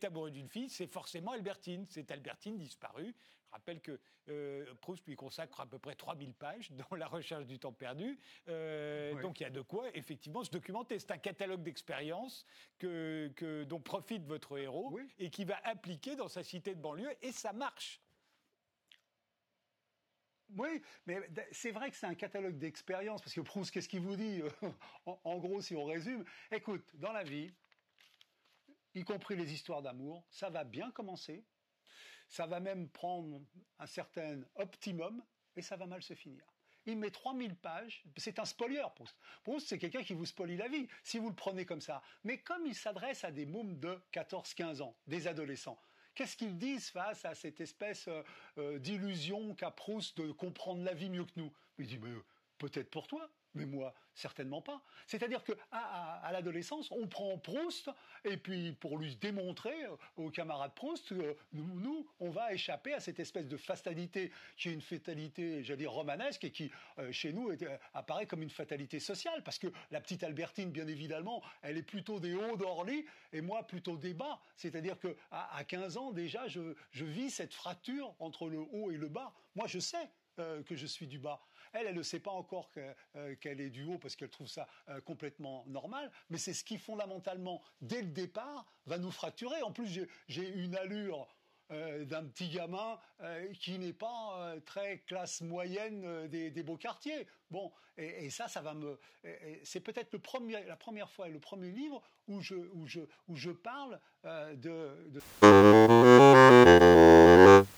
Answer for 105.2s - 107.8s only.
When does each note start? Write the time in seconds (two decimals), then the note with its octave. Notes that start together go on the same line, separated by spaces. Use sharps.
105.43 G#2
105.52 G2
105.62 G#2
105.73 A2
105.88 A#2
106.03 B2
106.19 C#3
106.34 C3
106.50 B2
106.65 F2
106.80 F2
106.95 E2
107.26 F2
107.36 F#2
107.46 G2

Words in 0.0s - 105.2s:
amoureux d'une fille, c'est forcément Albertine. C'est Albertine disparue. Je rappelle que euh, Proust lui consacre à peu près 3000 pages dans La recherche du temps perdu. Euh, donc il y a de quoi, effectivement, se documenter. C'est un catalogue d'expériences que, dont profite votre héros et qui va appliquer dans sa cité de banlieue, et ça marche. Oui, mais c'est vrai que c'est un catalogue d'expériences, parce que Proust, qu'est-ce qu'il vous dit en, gros, si on résume, écoute, dans la vie, y compris les histoires d'amour, ça va bien commencer, ça va même prendre un certain optimum, et ça va mal se finir. Il met 3000 pages, c'est un spolier, Proust. Proust, c'est quelqu'un qui vous spolie la vie, si vous le prenez comme ça. Mais comme il s'adresse à des mômes de 14-15 ans, des adolescents, qu'est-ce qu'ils disent face à cette espèce d'illusion qu'a Proust de comprendre la vie mieux que nous? Il dit, mais peut-être pour toi, mais moi, certainement pas. C'est-à-dire qu'à à, l'adolescence, on prend Proust, et puis pour lui démontrer euh, aux camarades Proust, euh, nous, on va échapper à cette espèce de fatalité qui est une fatalité, j'allais dire, romanesque, et qui, euh, chez nous, apparaît comme une fatalité sociale, parce que la petite Albertine, bien évidemment, elle est plutôt des hauts d'Orly, et moi, plutôt des bas. C'est-à-dire qu'à à 15 ans, déjà, je, je vis cette fracture entre le haut et le bas. Moi, je sais que je suis du bas. Elle, elle ne sait pas encore euh, qu'elle est du haut parce qu'elle trouve ça euh, complètement normal, mais c'est ce qui fondamentalement, dès le départ, va nous fracturer. En plus, j'ai une allure euh, d'un petit gamin qui n'est pas très classe moyenne des, beaux quartiers. Bon, et, ça, ça va me. C'est peut-être la première fois et le premier livre où je, où je, où je parle de,